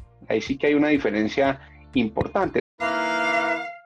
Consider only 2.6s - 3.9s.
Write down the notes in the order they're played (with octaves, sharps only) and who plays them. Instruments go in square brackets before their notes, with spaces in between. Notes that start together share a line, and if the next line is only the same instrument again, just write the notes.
[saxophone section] D#3 A#3 [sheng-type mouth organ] E4 A#4 B4 [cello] F5